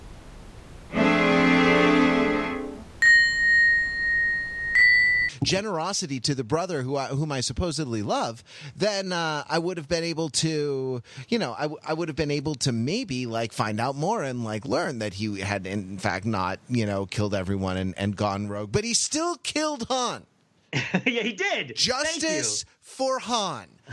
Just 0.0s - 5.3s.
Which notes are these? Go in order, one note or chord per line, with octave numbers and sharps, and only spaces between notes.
F3 A3 C4 D4 G#4 E5
A#6
B6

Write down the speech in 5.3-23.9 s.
generosity to the brother who I, whom I supposedly love, then uh, I would have been able to, you know, I, w- I would have been able to maybe like find out more and like learn that he had in fact not, you know, killed everyone and, and gone rogue, but he still killed Han. yeah, he did. Justice for Han.